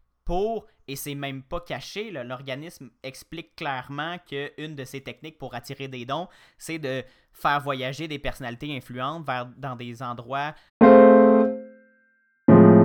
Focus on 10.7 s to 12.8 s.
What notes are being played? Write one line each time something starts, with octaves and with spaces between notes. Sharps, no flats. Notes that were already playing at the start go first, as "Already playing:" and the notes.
A3 C4 G#4 C5 F5
A2 F3 G#3 C4